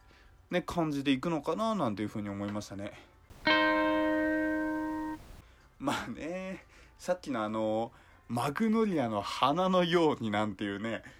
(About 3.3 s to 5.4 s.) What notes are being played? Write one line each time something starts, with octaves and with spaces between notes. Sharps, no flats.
D#4 C5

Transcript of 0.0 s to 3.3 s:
ね感じでいくのかななんていうふうに思いましたね。